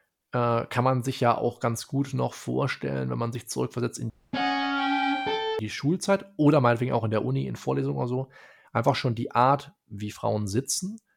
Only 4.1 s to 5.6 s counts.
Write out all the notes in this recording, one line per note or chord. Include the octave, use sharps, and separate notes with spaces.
C#4 D#5 F#5
G5
A4